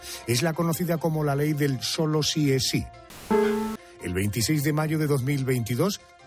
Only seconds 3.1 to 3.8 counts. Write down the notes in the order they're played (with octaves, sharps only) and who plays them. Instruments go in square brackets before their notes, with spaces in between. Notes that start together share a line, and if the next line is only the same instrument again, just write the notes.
[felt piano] A3 [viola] G#4